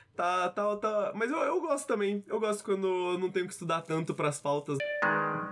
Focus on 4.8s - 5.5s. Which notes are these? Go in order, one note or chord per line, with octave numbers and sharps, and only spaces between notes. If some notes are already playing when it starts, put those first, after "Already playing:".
Already playing: D5
D#3 G#3 B3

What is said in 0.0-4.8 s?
Tá, tá, tá. Mas eu, eu gosto também. Eu gosto quando eu não tenho que estudar tanto pras pautas.